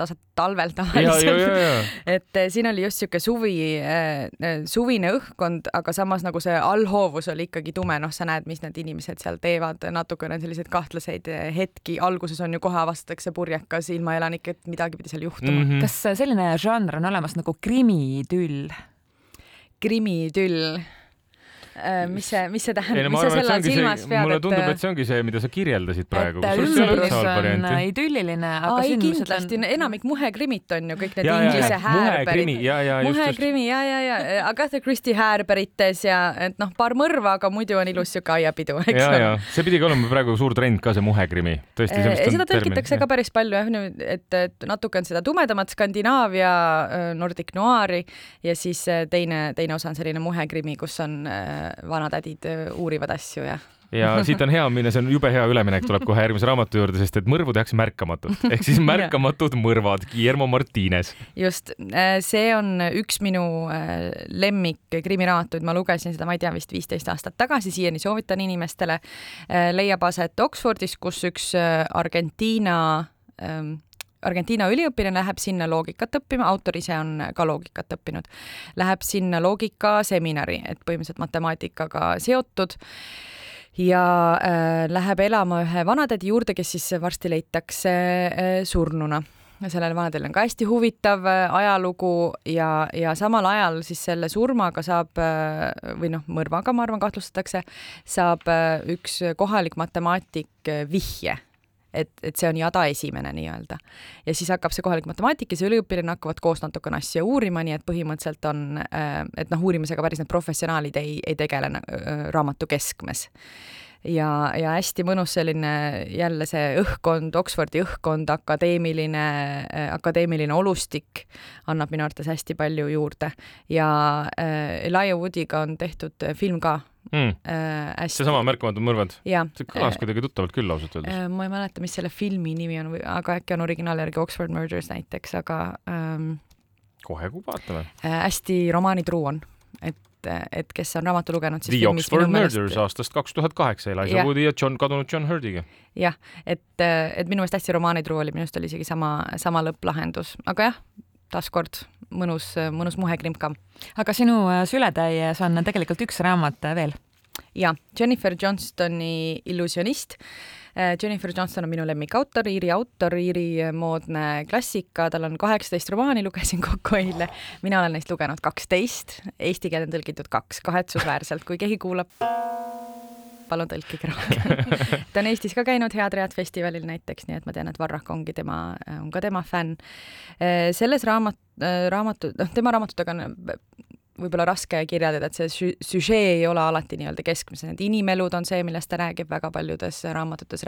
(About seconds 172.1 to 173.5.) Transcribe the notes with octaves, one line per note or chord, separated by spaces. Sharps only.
A#3 B3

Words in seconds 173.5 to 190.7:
palun tõlkige rohkem ta on Eestis ka käinud Head Read festivalil näiteks, nii et ma tean, et Varrak ongi tema, on ka tema fänn. Äh, selles raamat, raamatu, noh, tema raamatutega on võib-olla raske kirjeldada, et see süžee ei ole alati nii-öelda keskmes, need inimelud on see, millest ta räägib, väga paljudes raamatutes